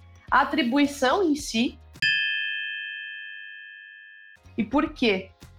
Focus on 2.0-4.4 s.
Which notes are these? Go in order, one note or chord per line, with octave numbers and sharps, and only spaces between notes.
G#6 A6 D#7 E7 G7